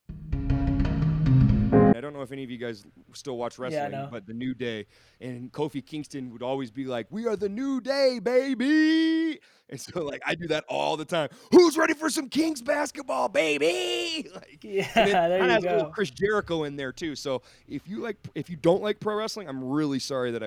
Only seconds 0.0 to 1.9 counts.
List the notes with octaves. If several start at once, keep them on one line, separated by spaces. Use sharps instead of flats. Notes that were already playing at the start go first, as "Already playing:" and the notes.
D#3
C#3
C#3
C#3
F3
D#3
D#3
C3
G#2
A#2
A#2 G#3 C4